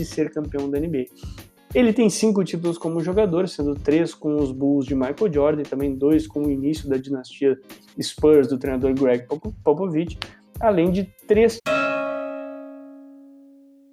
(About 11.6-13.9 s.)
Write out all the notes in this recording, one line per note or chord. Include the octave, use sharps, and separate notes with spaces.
C#4 D#5 E5